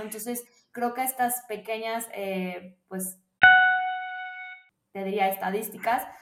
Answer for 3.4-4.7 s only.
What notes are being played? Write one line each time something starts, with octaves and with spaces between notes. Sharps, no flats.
F#5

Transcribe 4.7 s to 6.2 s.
te diría, estadísticas